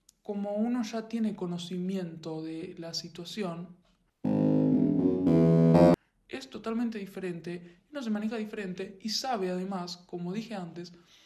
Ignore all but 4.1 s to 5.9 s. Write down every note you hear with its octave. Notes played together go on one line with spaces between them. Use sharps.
G#1
E1
F#2
E2
F2